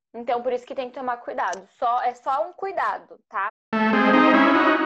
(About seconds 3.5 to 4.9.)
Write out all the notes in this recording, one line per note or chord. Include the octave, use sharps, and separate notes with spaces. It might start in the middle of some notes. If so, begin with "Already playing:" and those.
A3
G#3 C4
C4 D#4
C#4 E4
D#4 F#4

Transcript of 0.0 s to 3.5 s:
Então, por isso que tem que tomar cuidado. Só É só um cuidado, tá?